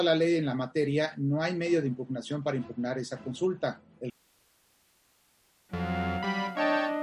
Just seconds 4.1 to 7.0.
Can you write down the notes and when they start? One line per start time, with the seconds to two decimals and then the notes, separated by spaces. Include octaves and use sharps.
5.73 F2 F#3 F5
6.23 G3 B5
6.57 D4 C#5 D#5 G5 A5